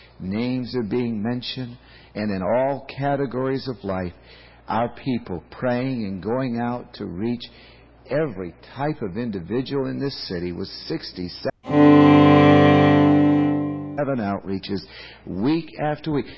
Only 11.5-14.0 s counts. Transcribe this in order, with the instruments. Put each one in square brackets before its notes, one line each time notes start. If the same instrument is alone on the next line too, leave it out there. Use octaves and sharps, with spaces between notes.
[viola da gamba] G2 D3 C4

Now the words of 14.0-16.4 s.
outreaches week after week.